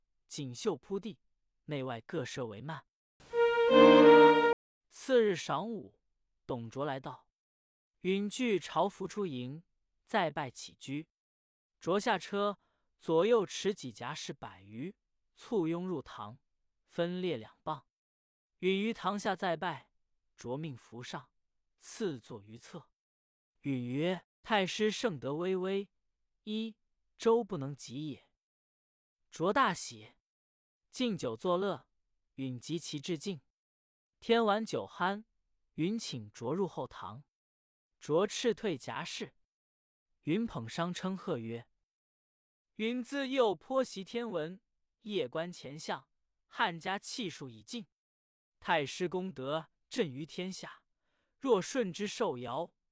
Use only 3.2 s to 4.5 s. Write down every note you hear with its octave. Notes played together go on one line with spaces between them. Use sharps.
A#4
D#3 A#3 D4 C5
A#4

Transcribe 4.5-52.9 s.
次日晌午，董卓来到。允具朝服出营，再拜起居。着下车，左右持几夹士百余，簇拥入堂，分列两傍。允于堂下再拜，着命扶上，赐坐于侧。允曰：“太师圣德巍巍，一周不能及也。”卓大喜，敬酒作乐。允及其致敬。天晚酒酣，允请卓入后堂。卓斥退夹士，云捧觞称贺曰：“云自幼颇习天文，夜观前相，汉家气数已尽。太师功德震于天下，若顺之受尧，